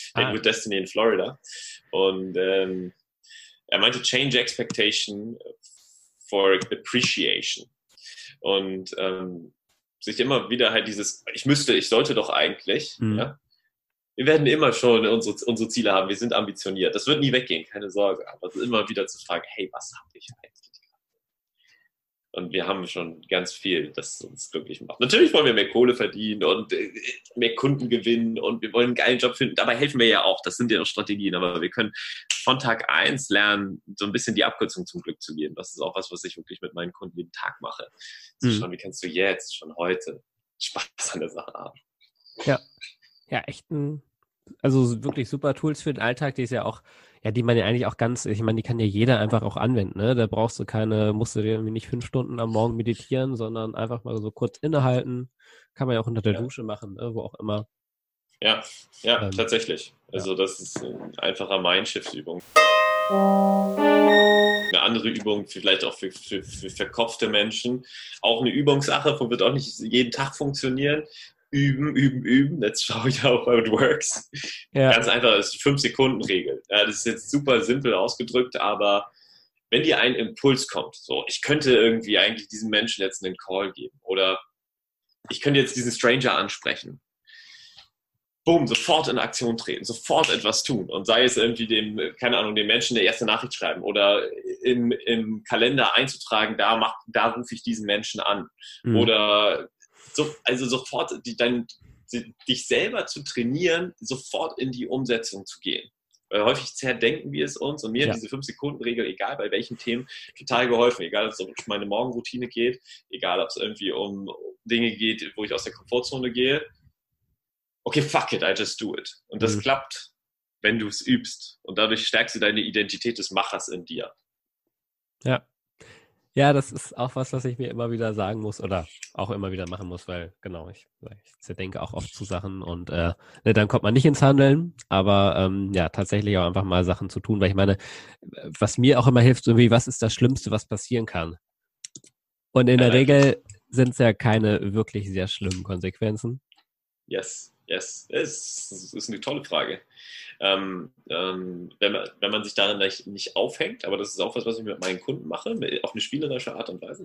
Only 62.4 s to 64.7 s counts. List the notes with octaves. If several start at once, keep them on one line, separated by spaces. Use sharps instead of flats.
C5 D#5
G3
G#3 D4
A#6